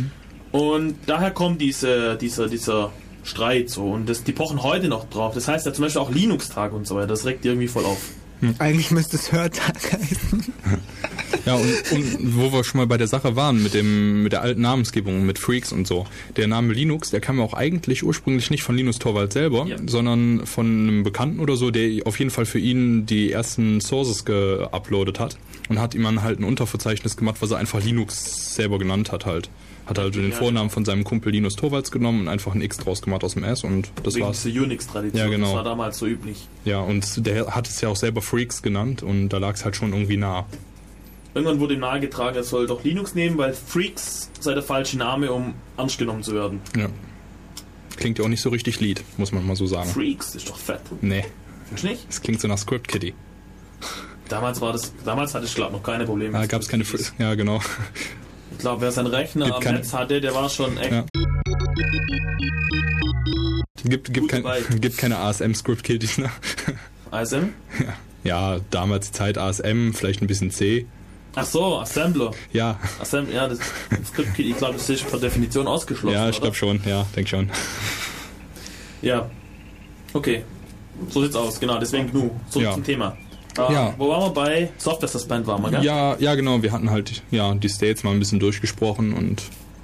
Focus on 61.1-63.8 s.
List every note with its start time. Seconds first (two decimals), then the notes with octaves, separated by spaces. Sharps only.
61.15 F#1 E2 C#3 E4
61.46 F#1 E2 C#3 F#4
61.60 F#4
61.77 F#1 F#2 D#3 E4
61.93 D#4
62.08 F#1 F#2 D#3 C#4
62.39 D#2 D#3 C#4
62.70 D#2 D#3 D#4
63.02 C#2 B2 D#4
63.26 D#4
63.33 C#2 B2 E4